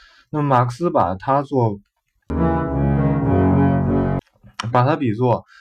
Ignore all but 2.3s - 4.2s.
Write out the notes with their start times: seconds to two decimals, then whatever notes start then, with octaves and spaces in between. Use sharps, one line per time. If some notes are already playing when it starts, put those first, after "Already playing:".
Already playing: D#2 C#3
2.39 E3
2.68 C#2 C#3
2.96 D#3
3.24 F#1 F#2 C#3
3.53 C#3
3.82 F#1 F#2 C#3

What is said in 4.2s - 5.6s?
把它比作